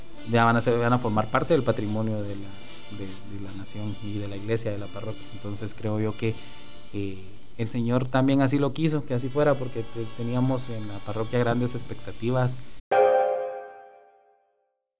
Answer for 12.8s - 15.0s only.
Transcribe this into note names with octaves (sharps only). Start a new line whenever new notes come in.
G#4 C5 D5 F5 G5